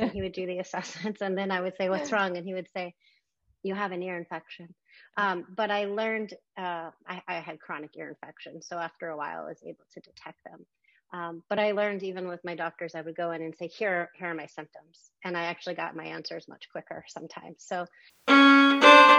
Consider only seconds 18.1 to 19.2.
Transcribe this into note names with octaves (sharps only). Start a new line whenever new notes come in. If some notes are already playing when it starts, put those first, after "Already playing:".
C#4
D4 C5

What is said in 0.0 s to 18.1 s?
And he would do the assessments. And then I would say, What's wrong? And he would say, You have an ear infection. Um, but I learned uh, I, I had chronic ear infections. So after a while, I was able to detect them. Um, but I learned even with my doctors, I would go in and say, here, here are my symptoms. And I actually got my answers much quicker sometimes. So